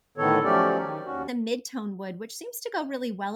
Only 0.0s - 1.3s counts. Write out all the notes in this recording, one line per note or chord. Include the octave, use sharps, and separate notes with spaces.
A2 D3 D#3 B3 A4 C#5
F3 F#3 A3 C#4 G4 D5
D#3
D#2 C#4 F#4